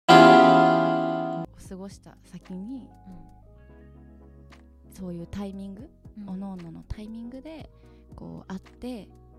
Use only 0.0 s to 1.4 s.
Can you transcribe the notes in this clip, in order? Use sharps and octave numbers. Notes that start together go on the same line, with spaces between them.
E3 B3 C#4 F4 G4 G#4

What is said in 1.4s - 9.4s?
過ごした先にそういうタイミング、うん。おのおののタイミングでこう会って